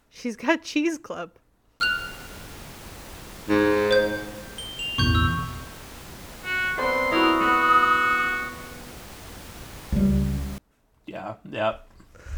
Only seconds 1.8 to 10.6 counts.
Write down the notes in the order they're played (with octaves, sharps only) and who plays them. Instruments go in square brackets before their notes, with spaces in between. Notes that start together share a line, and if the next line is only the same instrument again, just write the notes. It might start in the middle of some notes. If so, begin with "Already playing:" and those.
[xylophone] F6 F#6 F7
[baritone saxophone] G#2
[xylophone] C5 G6
[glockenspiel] G7
F7
[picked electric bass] A1 E2 B2 [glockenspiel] C#6 G6
[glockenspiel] E6
[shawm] F#4
[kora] B3 C4 D4 [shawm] C6
[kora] E4 F#4 [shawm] A#4 [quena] D#6
[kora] B3 [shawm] F#4
[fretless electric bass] C#2 G3